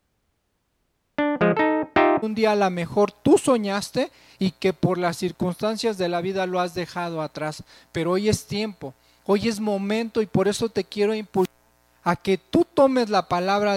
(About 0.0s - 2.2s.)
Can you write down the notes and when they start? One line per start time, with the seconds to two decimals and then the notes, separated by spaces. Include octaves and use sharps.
1.18 D4
1.41 F3 G#3
1.57 D#4 A4
1.96 D#4 F4 G4 E5